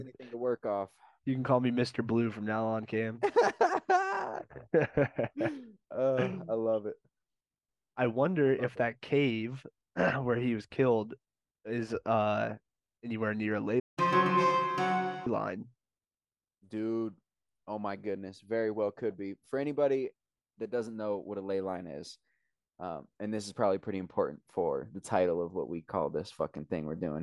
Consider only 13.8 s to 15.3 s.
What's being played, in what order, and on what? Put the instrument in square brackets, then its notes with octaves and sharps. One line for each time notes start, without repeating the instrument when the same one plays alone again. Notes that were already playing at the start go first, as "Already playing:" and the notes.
[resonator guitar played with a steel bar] F3 [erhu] C5
[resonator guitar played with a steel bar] F#3
F3
[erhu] C5
[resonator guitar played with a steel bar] F#3 [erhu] F#5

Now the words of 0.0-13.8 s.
anything to work off. you can call me Mr. Blue from now on, Cam. uh, I love it. I wonder if that cave where he was killed is uh anywhere near a ley